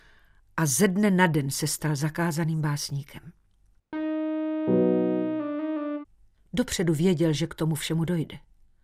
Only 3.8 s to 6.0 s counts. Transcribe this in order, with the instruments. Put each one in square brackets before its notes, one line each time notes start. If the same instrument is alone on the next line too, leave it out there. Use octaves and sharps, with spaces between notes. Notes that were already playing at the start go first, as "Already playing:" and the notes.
[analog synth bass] D#4
[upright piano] B2 F#3 B3
[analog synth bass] D4
D#4
D4